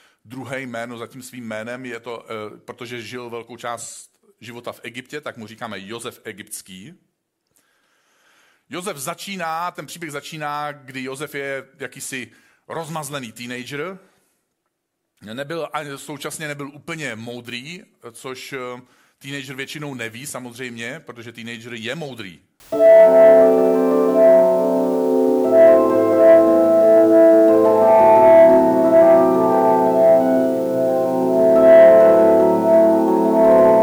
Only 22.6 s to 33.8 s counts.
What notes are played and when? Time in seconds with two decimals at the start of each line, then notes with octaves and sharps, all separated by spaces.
22.72 D3 E5
22.85 F#3 F#5
22.99 E5
23.06 C4
23.23 D3
23.40 D3 D5
23.57 F#3 D5
23.74 C4 C5
23.91 D3 D5
24.08 D3 E5
24.25 F#3
24.42 C4
24.59 D3
24.76 D3
24.94 F#3
25.10 C4
25.27 D3
25.44 A2 E5
25.61 E3
25.67 C5
25.78 B3
25.90 C5
25.95 A2
26.12 A2 E5
26.29 E3
26.46 B3
26.64 A2
26.81 A2
26.97 E3
27.14 B3
27.31 A2
27.48 A2 C5
27.64 E3 A4
27.78 B3 G4 A4
27.98 A2 F#4
28.15 C3 E4
28.32 F#3
28.49 C4 F#4
28.67 C3
28.84 C3 E4
29.01 F#3 G4
29.17 C4 G4
29.34 C3 A4
29.51 C3 B4
29.69 F#3
29.86 C4 E5
30.02 C3
30.20 C3 F#5
30.36 F#3
30.53 C4
30.70 C3
30.87 C4
31.04 F#3
31.21 A3
31.38 A2
31.56 C4 E5
31.73 F#3
31.78 C5
31.89 A3
32.00 B4
32.06 A2
32.23 C4
32.40 F#3
32.57 A3
32.74 A2
32.91 C4
33.08 F#3
33.25 A3
33.42 A2 C5
33.51 B4
33.58 B2 A4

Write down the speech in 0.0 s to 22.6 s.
druhé jméno za tím svým jménem, je to, eh, protože žil velkou část života v Egyptě, tak mu říkáme Josef egyptský. Josef začíná, ten příběh začíná, kdy Josef je jakýsi rozmazlený teenager nebyl, ani současně nebyl úplně moudrý, což eh, teenager většinou neví samozřejmě, protože teenager je moudrý.